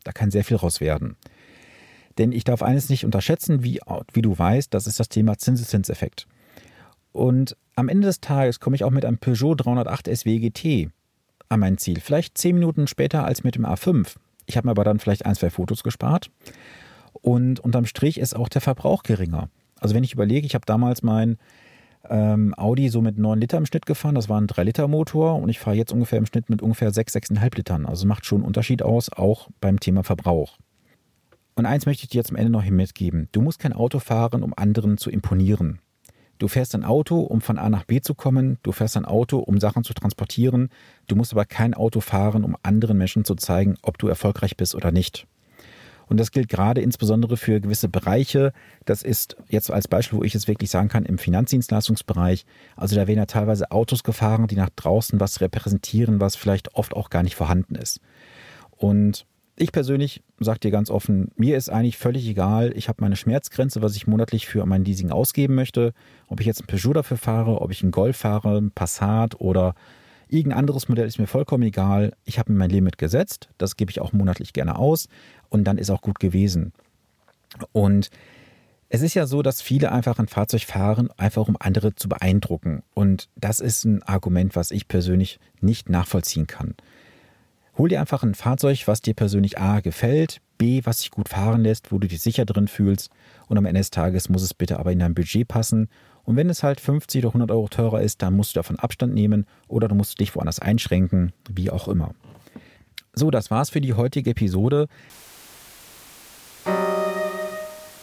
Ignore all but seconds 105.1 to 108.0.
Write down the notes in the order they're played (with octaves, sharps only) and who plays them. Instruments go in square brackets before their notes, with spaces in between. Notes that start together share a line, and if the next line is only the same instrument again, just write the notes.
[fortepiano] F#3 G3 D5 [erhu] D#5